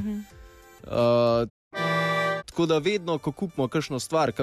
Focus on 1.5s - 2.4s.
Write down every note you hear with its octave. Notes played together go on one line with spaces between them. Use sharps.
A#2 E3 G4 D5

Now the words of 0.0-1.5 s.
-huh. uh,